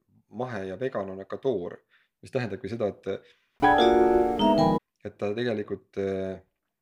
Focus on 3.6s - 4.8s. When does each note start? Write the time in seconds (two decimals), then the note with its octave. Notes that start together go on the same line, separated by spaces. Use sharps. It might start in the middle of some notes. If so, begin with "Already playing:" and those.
3.62 D4 G#4 A4 F#5 G5 B5 G#6
3.78 A#3 F4 F#4 D5 F#5
4.39 G#3 B3 D#4 E5 A#5
4.58 D#3 F3 A#4 G5 G#5 B5